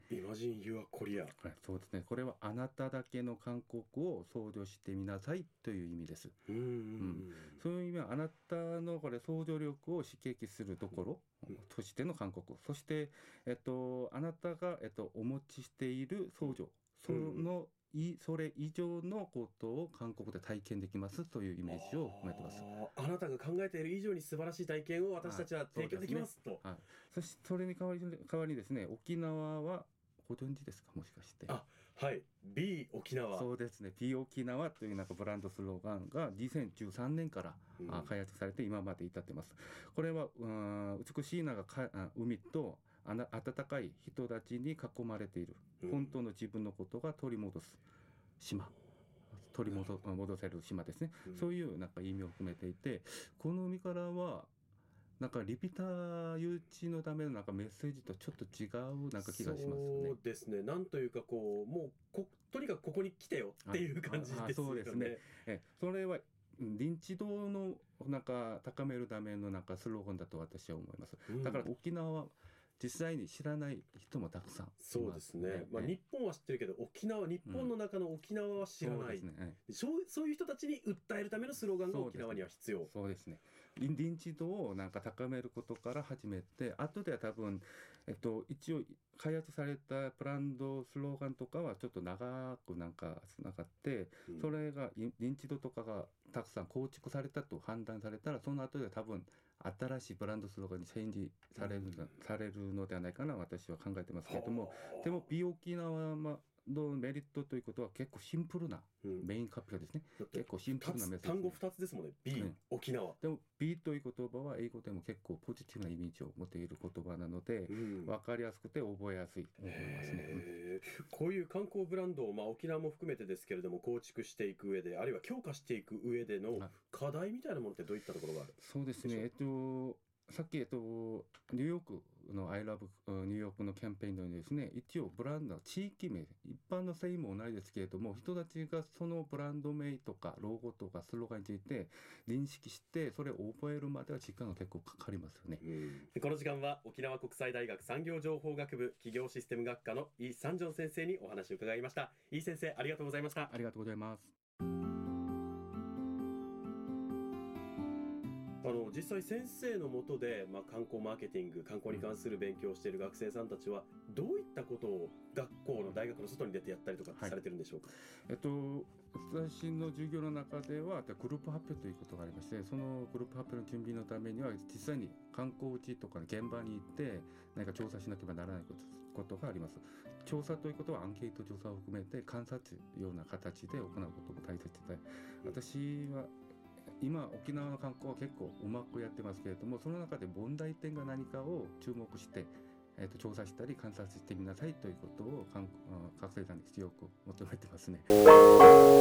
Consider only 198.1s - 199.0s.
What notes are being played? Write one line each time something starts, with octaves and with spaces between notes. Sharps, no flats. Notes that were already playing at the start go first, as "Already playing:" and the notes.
Already playing: G#2
A#4 D#5 A#5 C#6
C#3 A#4 F#5 C#6